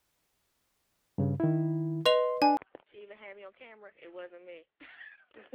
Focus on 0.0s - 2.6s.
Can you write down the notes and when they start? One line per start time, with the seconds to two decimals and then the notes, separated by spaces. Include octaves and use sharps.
1.18 G2 C#3
1.40 D#3 E4
2.06 B4 D#5 C6 F7
2.42 D4 G#5